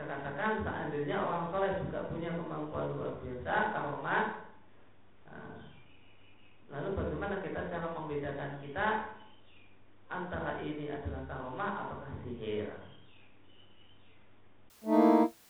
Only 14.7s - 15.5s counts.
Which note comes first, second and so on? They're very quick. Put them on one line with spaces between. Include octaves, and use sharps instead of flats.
A3 D#4 A#3 E4